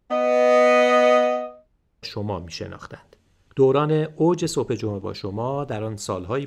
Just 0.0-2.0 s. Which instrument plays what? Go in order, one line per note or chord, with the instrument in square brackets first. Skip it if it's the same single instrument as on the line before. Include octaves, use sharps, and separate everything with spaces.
[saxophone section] B3 D#5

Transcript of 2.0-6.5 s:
شما می شناختند. دوران اوج صبح جمعه با شما در آن سالهایی